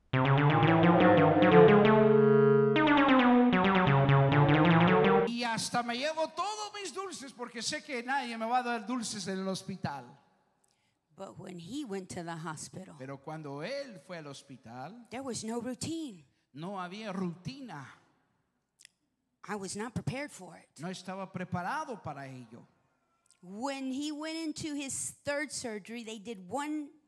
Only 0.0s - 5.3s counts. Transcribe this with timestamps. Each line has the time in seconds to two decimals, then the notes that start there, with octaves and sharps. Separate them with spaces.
0.13 C3
0.25 C#3
0.38 D3
0.50 A#2 D#3
0.62 D#3
0.67 A2 E3
0.83 G#2 F3
0.94 A2
1.00 G#2 F#3
1.17 G2 D#3
1.34 G#2
1.42 F#3
1.51 D3 F3
1.68 C#3 G#3
1.85 A3
2.76 D#4
2.87 D4
2.97 C#4
3.08 C4
3.19 B3
3.53 F#3
3.64 G3
3.75 F#3
3.87 C#3
4.09 C#3
4.30 A#2 D3
4.42 A2
4.49 D3
4.54 G#2 D#3
4.65 F3
4.70 A#2 E3
4.80 F3
4.87 D3 F#3
5.04 D#3 G3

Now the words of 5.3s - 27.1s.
y hasta me llevo todos mis dulces porque sé que nadie me va a dar dulces en el hospital. But when he went to the hospital, Pero cuando él fue al hospital, there was no routine. no había rutina. I was not prepared for it. No estaba preparado para ello. When he went into his third surgery, they did one